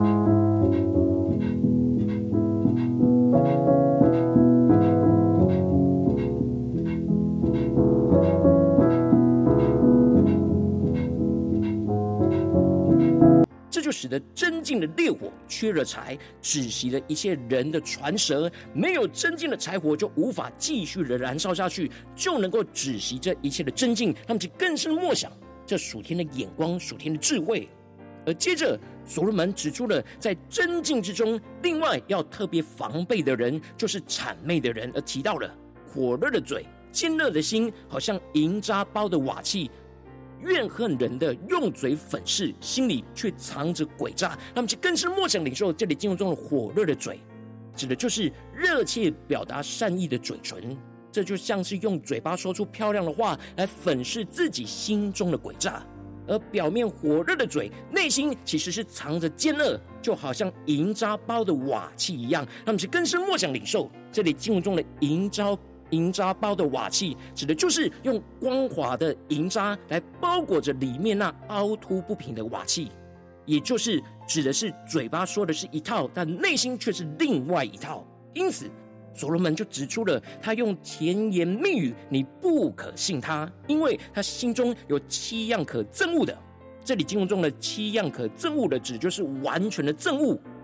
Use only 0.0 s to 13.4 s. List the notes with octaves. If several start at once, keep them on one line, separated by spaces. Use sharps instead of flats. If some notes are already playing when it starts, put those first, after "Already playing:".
Already playing: G#2 G#3 E4
G#2 G#3 E4
F#2 F#3 C#4 E4
F#2 F#3 C#4 E4
E2 B2 G#3
E2 B2 G#3
G#2 G#3 B3 E4
G#2 G#3 B3 E4
B2 B3 E4
B2 B3 E4
C#3 E3 C#4
C#3 E3 C#4
B2 B3 E4
B2 B3 E4
G#2 E3 B3 E4
G#2 E3 B3 E4
F#2 C#3 F#3 C#4
F#2 C#3 F#3 C#4
C#2 B2 B3
C#2 B2 B3
E2 E3 G#3
E2 E3 G#3
C#2 B2 B3 E4
C#2 B2 B3 E4
F#2 E3 C#4
F#2 E3 C#4
B2 B3 E4
B2 B3 E4
C#2 B2 B3 E4
C#2 B2 B3 E4
F#2 C#3 G#3 E4
F#2 C#3 G#3 E4
E2 C#3 G#3 B3 E4
E2 C#3 G#3 B3 E4
G#2 G#3 E4
G#2 G#3 E4
F#2 C#3 F#3 C#4 E4
F#2 C#3 F#3 C#4 E4
C#3 E3 B3 E4
C#3 E3 B3 E4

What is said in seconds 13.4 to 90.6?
这就使得争竞的烈火缺了柴，止息了一切人的传舌。没有争竞的柴火，就无法继续的燃烧下去，就能够止息这一切的真境。他们就更深默想这属天的眼光、属天的智慧。而接着，所罗门指出了在真境之中，另外要特别防备的人，就是谄媚的人。而提到了火热的嘴、尖热的心，好像银渣包的瓦器，怨恨人的用嘴粉饰，心里却藏着诡诈。那么，就更是默想领受这里经文中的火热的嘴，指的就是热切表达善意的嘴唇。这就像是用嘴巴说出漂亮的话，来粉饰自己心中的诡诈。而表面火热的嘴，内心其实是藏着奸恶，就好像银渣包的瓦器一样。他们是更深默想领受这里经文中的银渣银渣包的瓦器，指的就是用光滑的银渣来包裹着里面那凹凸不平的瓦器，也就是指的是嘴巴说的是一套，但内心却是另外一套。因此。所罗门就指出了，他用甜言蜜语，你不可信他，因为他心中有七样可憎恶的。这里经文中的七样可憎恶的，指就是完全的憎恶。